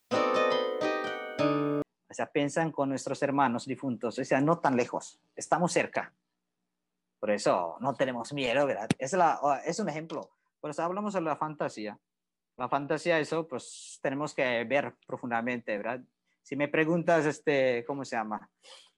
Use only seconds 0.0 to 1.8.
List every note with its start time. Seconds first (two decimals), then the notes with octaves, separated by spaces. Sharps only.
0.11 B3 C4 D#4 F#4 A4 D5
0.34 D#5 A5
0.50 B5 C6
0.81 D#4 G4 D#5
1.04 F#5 G5
1.39 D3 D#4 G#5